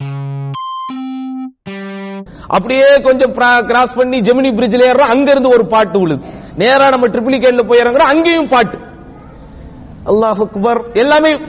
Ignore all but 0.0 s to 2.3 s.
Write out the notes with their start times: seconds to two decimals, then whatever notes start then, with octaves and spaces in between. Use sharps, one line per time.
0.01 C#3
0.55 C6
0.90 C4
1.67 G3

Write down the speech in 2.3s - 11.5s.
அப்படியே கொஞ்சம் கிராஸ் பண்ணி ஜெமினி பிரிட்ஜ்ல ஏறோம் அங்க இருந்து ஒரு பாட்டு உழுது நேரா நம்ம ட்ரிபிளிகேட்ல e போய் இறங்குறோம் அங்கேயும் பாட்டு. அல்லாஹ் அக்பர் எல்லாமே